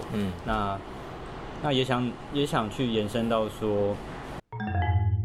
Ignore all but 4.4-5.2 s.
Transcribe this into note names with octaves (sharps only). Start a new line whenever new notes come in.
A#2
G#3
F#2
F2
G#2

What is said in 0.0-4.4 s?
嗯，那那也想也想去延伸到说，